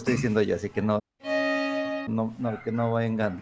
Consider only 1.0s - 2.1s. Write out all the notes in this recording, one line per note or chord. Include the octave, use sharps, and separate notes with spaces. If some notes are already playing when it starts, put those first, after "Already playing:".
C#4 D#5